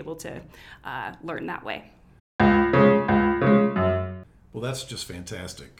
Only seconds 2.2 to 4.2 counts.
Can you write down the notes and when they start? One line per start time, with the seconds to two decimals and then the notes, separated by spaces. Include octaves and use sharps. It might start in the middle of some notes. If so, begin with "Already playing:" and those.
2.40 C#2
2.73 C#3 G#3
3.08 C#2
3.41 C#3 G#3
3.76 F#2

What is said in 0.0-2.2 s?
able to uh, learn that way.